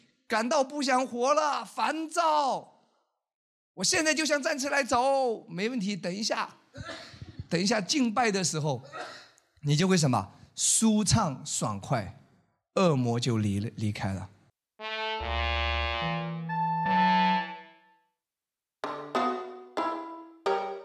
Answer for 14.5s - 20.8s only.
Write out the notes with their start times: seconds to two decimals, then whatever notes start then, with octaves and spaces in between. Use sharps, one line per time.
14.80 A3
15.21 D2 A#2
16.02 E3
16.49 A5
16.86 E3 F#3 A5
18.84 D3
19.15 B3 F#4 F5
19.77 E4 F5
20.46 G3 A#4 C#5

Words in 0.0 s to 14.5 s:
感到不想活了，烦躁。我现在就想站起来走，没问题。等一下，等一下敬拜的时候，你就会什么舒畅爽快，恶魔就离了离开了。